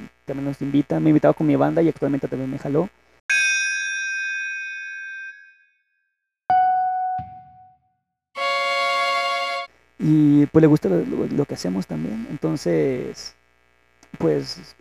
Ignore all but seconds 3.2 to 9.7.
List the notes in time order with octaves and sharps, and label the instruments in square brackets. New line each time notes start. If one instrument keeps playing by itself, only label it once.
[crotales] G6 G#6 C#7 D#7
[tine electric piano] F#5
[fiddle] C#5 F5